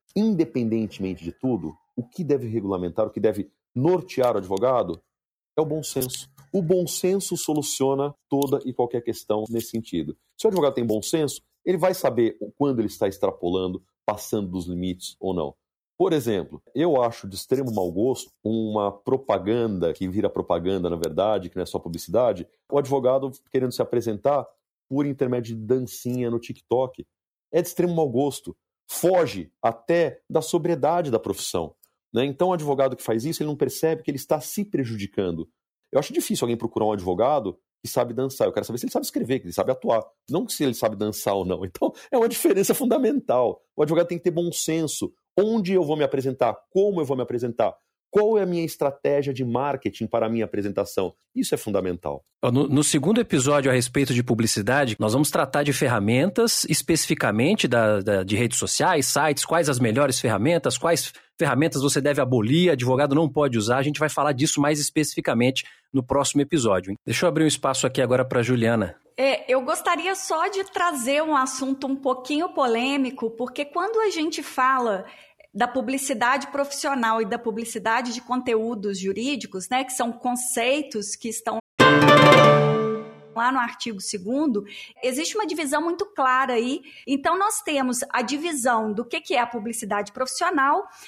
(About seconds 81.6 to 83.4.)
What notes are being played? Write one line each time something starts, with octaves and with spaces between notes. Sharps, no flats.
D3 C5
D3
D5
C5
D3 D5
C5
D5
A3